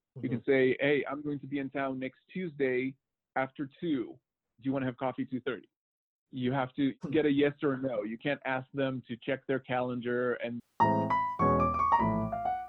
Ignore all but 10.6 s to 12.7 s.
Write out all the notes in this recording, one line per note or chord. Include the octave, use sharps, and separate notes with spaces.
A2 E3 G#3 C4 A#5
B5
E2 B2 G#3 C#4 C#6
D6
D6
C#6
A#5
A#1 A2 E3 A3 B5
F5
F#5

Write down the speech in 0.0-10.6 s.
mm-hmm. you can say hey i'm going to be in town next tuesday after 2 do you want to have coffee 2.30 you have to hmm. get a yes or a no you can't ask them to check their calendar and